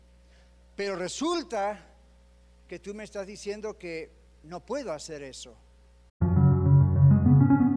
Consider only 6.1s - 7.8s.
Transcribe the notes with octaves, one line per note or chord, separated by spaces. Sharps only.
F#2 F3
C#3 F#3
F#2
C#3
F#2
C#3
F#2 G#3
C#3 B3
G#2 C#4
C#4
B3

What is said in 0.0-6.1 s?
Pero resulta que tú me estás diciendo que no puedo hacer eso.